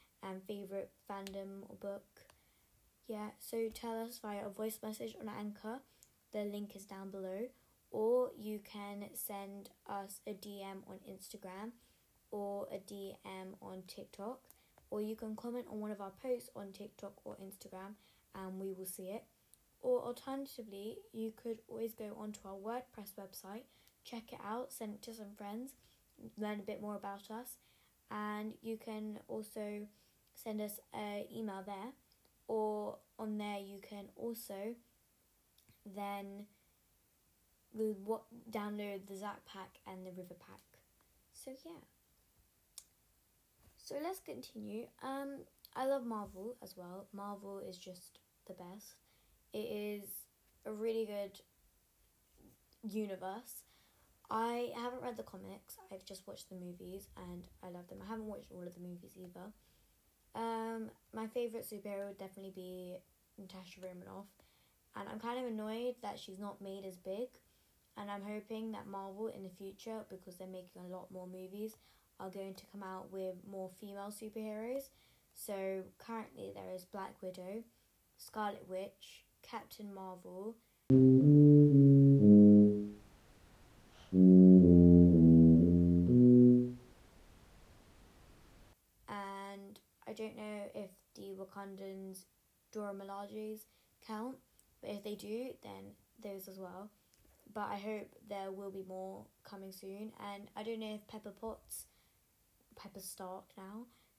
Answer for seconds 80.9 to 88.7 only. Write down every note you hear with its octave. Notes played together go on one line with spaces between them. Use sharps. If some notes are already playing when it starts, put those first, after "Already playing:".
Already playing: C3
D3
C#3
G#2
F#2
F2
E2
F2
B2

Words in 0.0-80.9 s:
and favourite fandom or book? Yeah, so tell us via a voice message on Anchor. The link is down below. Or you can send us a DM on Instagram or a DM on TikTok, or you can comment on one of our posts on TikTok or Instagram and we will see it. Or alternatively, you could always go onto our WordPress website, check it out, send it to some friends, learn a bit more about us, and you can also send us an email there, or on there you can also then what download the Zak pack and the River pack. So yeah. So let's continue. Um, I love Marvel as well. Marvel is just the best. It is a really good universe. I haven't read the comics. I've just watched the movies and I love them. I haven't watched all of the movies either. Um, my favorite superhero would definitely be Natasha Romanoff, and I'm kind of annoyed that she's not made as big. And I'm hoping that Marvel in the future, because they're making a lot more movies, are going to come out with more female superheroes. So currently there is Black Widow, Scarlet Witch, Captain Marvel,